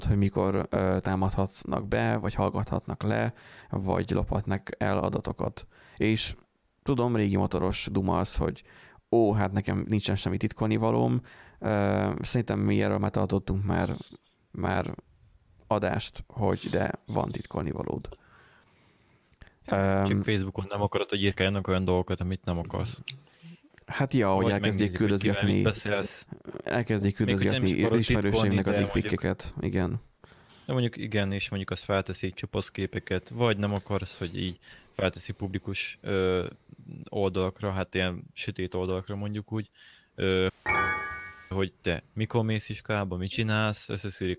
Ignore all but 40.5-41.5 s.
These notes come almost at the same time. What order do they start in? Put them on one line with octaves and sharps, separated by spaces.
A#6 C#7 D6 G#6 F#6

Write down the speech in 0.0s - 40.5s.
hogy mikor támadhatnak be, vagy hallgathatnak le, vagy lophatnak el adatokat. És tudom, régi motoros duma az, hogy ó, hát nekem nincsen semmi titkolni valóm. Szerintem mi erről már tartottunk már, már adást, hogy de van titkolni valód. Csak Facebookon nem akarod, hogy írkáljanak olyan dolgokat, amit nem akarsz. Hát ja, hogy elkezdik küldözgetni, elkezdik küldözgetni ismerőségnek a dickpikkeket, igen. De mondjuk igen, és mondjuk azt felteszi csupasz képeket, vagy nem akarsz, hogy így felteszi publikus ö, oldalakra, hát ilyen sötét oldalakra mondjuk úgy, ö,